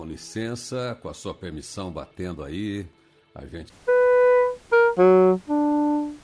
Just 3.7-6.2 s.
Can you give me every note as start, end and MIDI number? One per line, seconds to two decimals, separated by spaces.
3.88 4.50 71
4.72 4.89 70
4.98 5.32 54
5.49 6.14 62